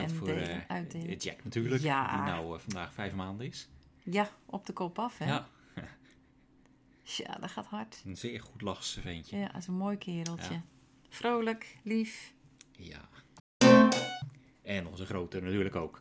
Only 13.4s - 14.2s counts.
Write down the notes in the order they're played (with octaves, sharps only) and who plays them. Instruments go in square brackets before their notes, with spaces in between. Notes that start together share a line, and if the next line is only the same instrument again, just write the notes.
[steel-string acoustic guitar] A3 C4
F#5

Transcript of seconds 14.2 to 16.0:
En onze grote natuurlijk ook,